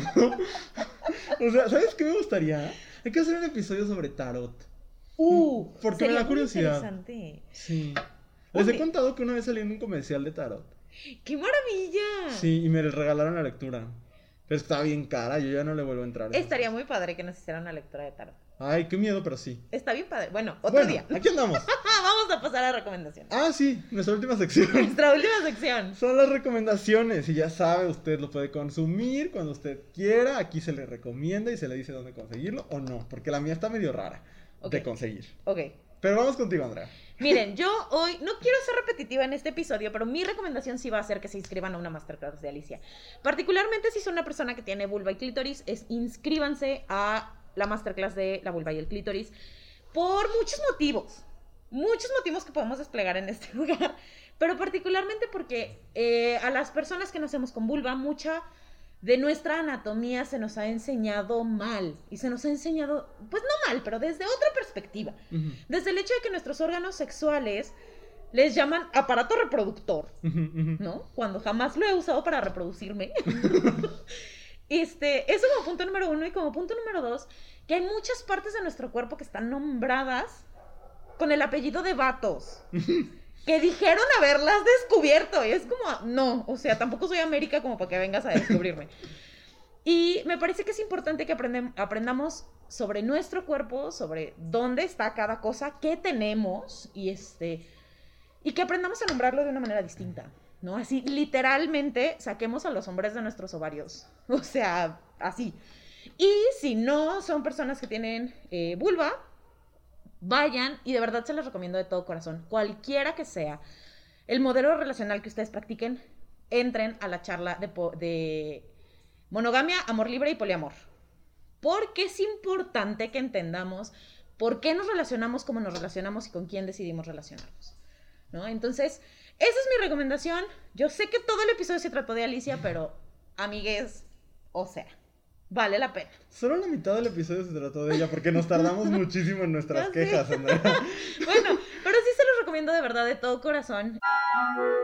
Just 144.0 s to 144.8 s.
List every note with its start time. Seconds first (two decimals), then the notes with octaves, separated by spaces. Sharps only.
144.03 G5 G#5 B5 F6
144.35 B3
144.57 F#4 A4 B4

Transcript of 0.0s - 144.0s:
O sea, ¿sabes qué me gustaría? Hay que hacer un episodio sobre tarot. Uh, porque me da curiosidad. interesante. Sí. Les he contado que una vez salí en un comercial de tarot. ¡Qué maravilla! Sí, y me regalaron la lectura. Pero estaba bien cara, yo ya no le vuelvo a entrar. Estaría muy padre que nos hicieran una lectura de tarot. Ay, qué miedo, pero sí. Está bien padre. Bueno, otro día. Aquí andamos. Vamos a pasar a recomendaciones. Ah, sí, nuestra última sección. Nuestra última sección. Son las recomendaciones. Y ya sabe, usted lo puede consumir cuando usted quiera. Aquí se le recomienda y se le dice dónde conseguirlo o no. Porque la mía está medio rara de conseguir. Ok. Pero vamos contigo, Andrea. Miren, yo hoy no quiero ser repetitiva en este episodio, pero mi recomendación sí va a ser que se inscriban a una masterclass de Alicia. Particularmente si son una persona que tiene vulva y clítoris, es inscríbanse a la masterclass de la vulva y el clítoris por muchos motivos. Muchos motivos que podemos desplegar en este lugar, pero particularmente porque eh, a las personas que nacemos con vulva, mucha de nuestra anatomía se nos ha enseñado mal y se nos ha enseñado, pues no mal, pero desde otra perspectiva. Desde el hecho de que nuestros órganos sexuales les llaman aparato reproductor, ¿no? Cuando jamás lo he usado para reproducirme. este, eso como punto número uno y como punto número dos, que hay muchas partes de nuestro cuerpo que están nombradas con el apellido de vatos que dijeron haberlas descubierto. Y es como, no, o sea, tampoco soy América como para que vengas a descubrirme. Y me parece que es importante que aprendamos sobre nuestro cuerpo, sobre dónde está cada cosa, qué tenemos y este y que aprendamos a nombrarlo de una manera distinta, ¿no? Así literalmente saquemos a los hombres de nuestros ovarios, o sea, así. Y si no son personas que tienen eh, vulva, Vayan y de verdad se les recomiendo de todo corazón, cualquiera que sea el modelo relacional que ustedes practiquen, entren a la charla de, monogamia, amor libre y poliamor. Porque es importante que entendamos por qué nos relacionamos, cómo nos relacionamos y con quién decidimos relacionarnos. ¿no? Entonces, esa es mi recomendación. Yo sé que todo el episodio se trató de Alicia, pero amigues, o sea, vale la pena. Solo la mitad del episodio se trató de ella porque nos tardamos muchísimo en nuestras quejas, Andrea. Bueno, pero sí se los recomiendo de verdad de todo corazón.